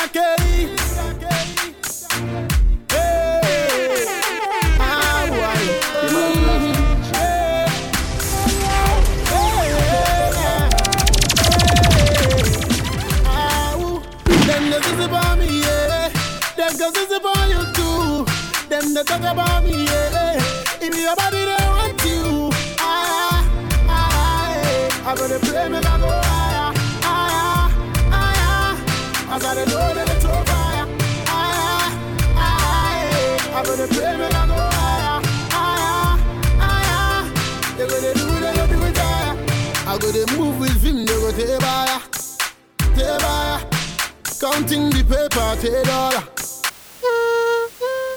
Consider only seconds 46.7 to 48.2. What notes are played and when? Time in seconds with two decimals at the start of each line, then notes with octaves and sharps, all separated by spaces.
47.03 B4
47.09 A#4
47.81 B4
47.86 C5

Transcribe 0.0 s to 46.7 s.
K. talk about me, yeah. If your body they want you, ah, ah, ah, ah. eh. I gonna play me, I go higher, higher, higher. As I dey know that it's fire, higher, higher. I gonna play me, I go higher, higher, higher. They gonna do, they gonna do it. I go dey move with him, they go take fire, take fire. Counting the paper, take dollar,